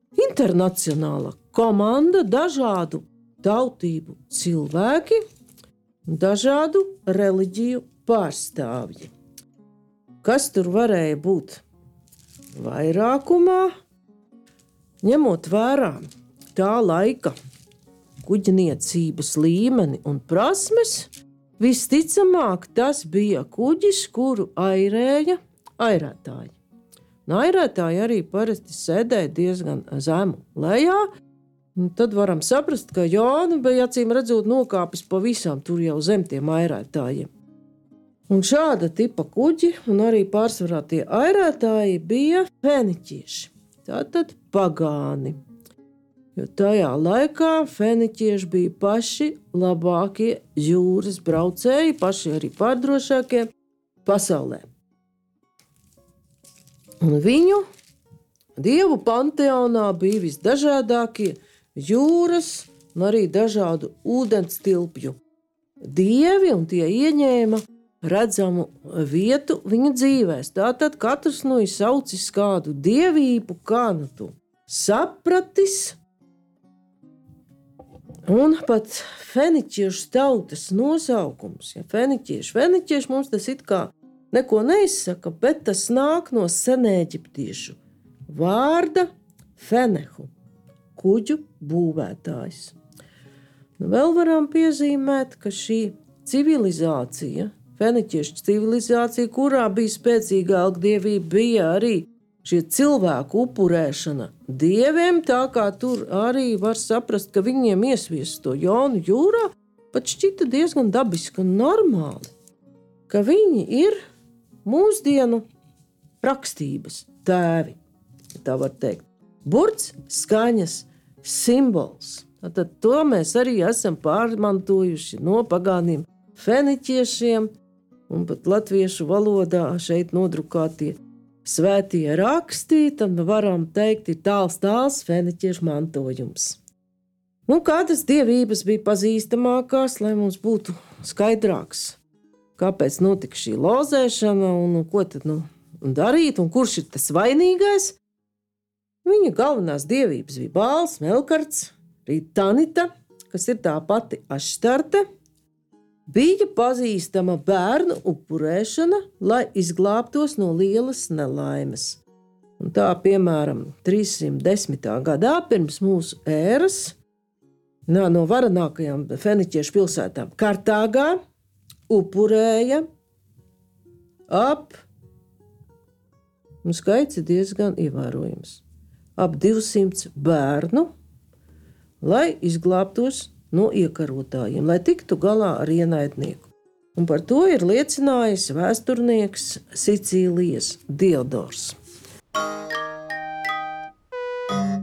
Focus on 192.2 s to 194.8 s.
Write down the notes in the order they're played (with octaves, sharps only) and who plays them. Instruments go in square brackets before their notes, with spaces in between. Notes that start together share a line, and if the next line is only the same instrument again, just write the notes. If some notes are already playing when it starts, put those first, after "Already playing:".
[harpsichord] D#3 D#4 [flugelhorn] G#3 [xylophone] C#6 F6
[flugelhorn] A#4 [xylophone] D6 G#6 A#6
[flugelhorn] G5 [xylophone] A#6
[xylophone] D#6 B6
[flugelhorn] B4
[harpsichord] G2 C#3 [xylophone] D#6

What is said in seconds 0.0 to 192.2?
internacionāla komanda, dažādu tautību cilvēki, dažādu reliģiju pārstāvji. Kas tur varēja būt vairākumā, ņemot vērā tā laika kuģniecības līmeni un prasmes, visticamāk tas bija kuģis, kuru airēja airētāji. Un airētāji arī parasti sēdēja diezgan zemu lejā. Tad varam saprast, ka Jānis bija acīm redzot nokāpis pavisam tur jau zem tiem airētājiem. Un šāda tipa kuģi, un arī pārsvarā tie airētāji, bija feniķieši. Tātad pagāni. Jo tajā laikā feniķieši bija paši labākie jūras braucēji, paši arī pārdrošākie pasaulē. Un viņu dievu panteonā bija visdažādākie jūras un arī dažādu ūdens tilpju dievi, un tie ieņēma redzamu vietu viņa dzīvēs. Tātad katrs no viņiem saucis kādu dievību, kā nu to sapratis. Un pat feniķiešu tautas nosaukums, ja feniķieši, feniķieši mums tas it kā neko neizsaka, bet tas nāk no senēģiptiešu vārda fenehu, kuģu būvētājs. Vēl varam piezīmēt, ka šī civilizācija, feniķiešu civilizācija, kurā bija spēcīga algdievība, bija arī šie cilvēku upurēšana dieviem, tā kā tur arī var saprast, ka viņiem iesviest to jaunu jūrā, pat šķita diezgan dabiski un normāli, ka viņi ir mūsdienu rakstības tēvi, tā var teikt. Burts, skaņas, simbols. Tad to mēs arī esam pārmantojuši no pagāniem feniķiešiem, un pat latviešu valodā šeit nodrukātie svētie rakstī, tad varam teikt, ir tāls, tāls feniķiešu mantojums. Nu, kādas dievības bija pazīstamākās, lai mums būtu skaidrāks, kāpēc notika šī lozēšana un ko tad nu, darīt, un kurš ir tas vainīgais? Viņa galvenās dievības bija Bāls, Melkards, Ritanita, kas ir tā pati Aštarte, bija pazīstama bērnu upurēšana, lai izglābtos no lielas nelaimes. Un tā, piemēram, 310. gadā pirms mūsu ēras, nā, no varenākajām feniķiešu pilsētām, Kartāgā, upurēja ap, un skaits ir diezgan ievērojams, ap 200 bērnu lai izglābtos no iekarotājiem, lai tiktu galā ar ienaidnieku. Un par to ir liecinājis vēsturnieks Sicīlijas Diodors.